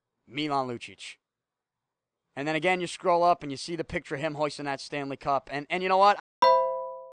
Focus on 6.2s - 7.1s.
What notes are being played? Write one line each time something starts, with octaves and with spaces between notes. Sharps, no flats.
C5 E5 B5